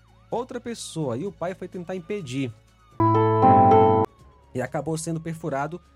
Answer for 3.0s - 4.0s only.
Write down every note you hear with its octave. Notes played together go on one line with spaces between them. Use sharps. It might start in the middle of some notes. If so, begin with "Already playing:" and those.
Already playing: A2 E4
A4
G2 B2 C4
A4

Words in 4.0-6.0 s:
E acabou sendo perfurado